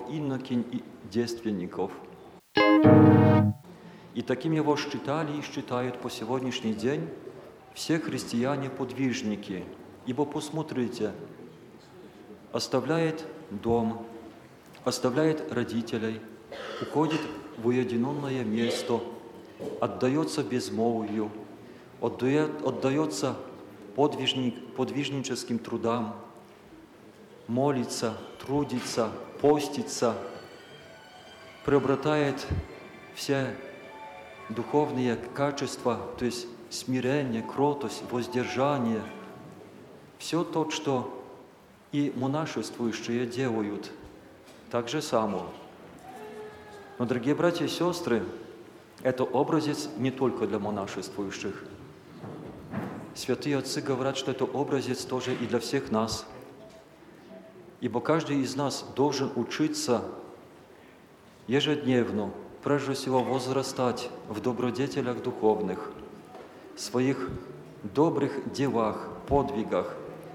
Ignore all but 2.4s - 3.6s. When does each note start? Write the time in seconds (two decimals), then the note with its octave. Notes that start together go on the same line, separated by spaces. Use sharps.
2.57 D#4 G#4 C5
2.84 G#2 B2 D3 D#3